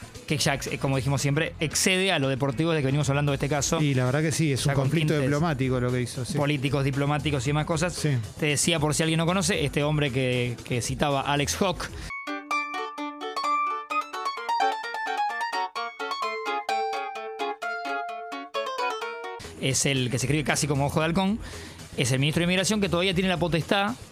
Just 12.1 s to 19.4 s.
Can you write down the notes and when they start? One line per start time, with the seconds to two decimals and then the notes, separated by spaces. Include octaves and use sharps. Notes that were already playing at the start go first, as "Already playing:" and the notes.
Already playing: C#6
12.27 D4 G4
12.51 D4 D6
12.74 F#4 A4
12.98 D4
13.21 F#4 A4
13.36 C#6
13.43 D4 D6
13.67 F#4 A4
13.90 D4 D#6
14.01 E6
14.13 F#4 A4 E6
14.25 C#6
14.37 A#3 C6
14.49 A#5
14.60 C#4 F#4 A4 G5
14.72 A5
14.83 A#3 A#5
14.94 A5
15.06 C#4 F#4 A4 G5
15.17 G#5
15.29 A#3 A5
15.41 A#5
15.53 C#4 F#4 A4 A#5
15.76 A#3 C#6
15.99 C#4 F#4 A4
16.11 C#6
16.22 A3 C6
16.46 C#4 F4 G#4
16.69 A3 G5
16.93 C#4 F4 G#4
17.15 A3
17.39 C#4 F4 G#4
17.62 A3 F5
17.85 C#4 F4 G#4
18.09 A3
18.32 C#4 F#4
18.54 A3 C#5
18.66 C5
18.78 C#4 F#4 B4
18.90 A4
19.01 A3 A#4
19.24 F#4